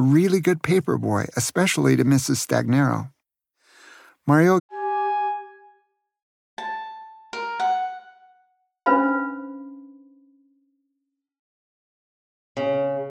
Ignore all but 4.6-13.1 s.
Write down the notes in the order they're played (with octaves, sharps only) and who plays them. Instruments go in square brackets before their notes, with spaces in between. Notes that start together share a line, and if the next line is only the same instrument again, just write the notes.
[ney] G4 [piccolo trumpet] G#5
[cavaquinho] A5
A#4
F#5
[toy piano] C#4 D4 B4 C5 F5 B5
[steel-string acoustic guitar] C#3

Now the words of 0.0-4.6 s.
really good paper boy, especially to Mrs. Stagnero. Mario